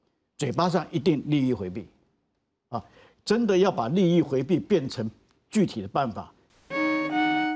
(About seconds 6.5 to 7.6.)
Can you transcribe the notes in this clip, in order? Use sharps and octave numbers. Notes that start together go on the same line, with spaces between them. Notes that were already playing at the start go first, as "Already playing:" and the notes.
D#4 C#5
D#4 F#5